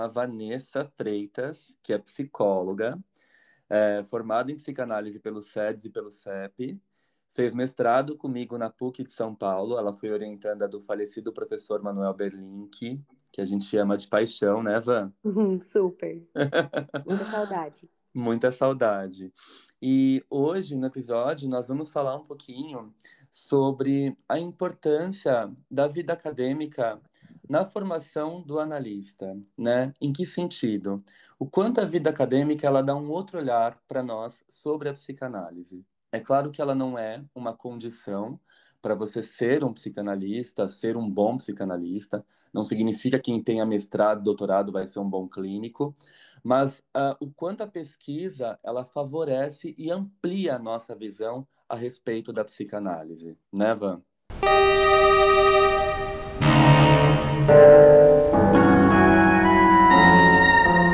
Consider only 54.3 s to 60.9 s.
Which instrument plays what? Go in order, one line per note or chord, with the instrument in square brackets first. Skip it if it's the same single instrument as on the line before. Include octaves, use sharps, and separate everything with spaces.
[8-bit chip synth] G4 D#5
[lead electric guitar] D2 [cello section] C#3 D#4
[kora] D3 D#3 C4
[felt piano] B1 G2 E3
[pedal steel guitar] C#4 F#4 C#5
[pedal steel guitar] F#3 E4 F#4 [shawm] G#5
[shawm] B5
[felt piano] F2 F3 C#4 [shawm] A#5
[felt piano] F3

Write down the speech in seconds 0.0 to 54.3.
a Vanessa Freitas, que é psicóloga, é, formada em psicanálise pelo SEDS e pelo CEP, fez mestrado comigo na PUC de São Paulo. Ela foi orientanda do falecido professor Manuel Berlink, que a gente ama de paixão, né, Van? Super. Muita saudade. Muita saudade. E hoje, no episódio, nós vamos falar um pouquinho sobre a importância da vida acadêmica na formação do analista, né? Em que sentido? O quanto a vida acadêmica ela dá um outro olhar para nós sobre a psicanálise. É claro que ela não é uma condição para você ser um psicanalista, ser um bom psicanalista. Não significa que quem tenha mestrado, doutorado vai ser um bom clínico, mas uh, o quanto a pesquisa ela favorece e amplia a nossa visão a respeito da psicanálise, né, Van?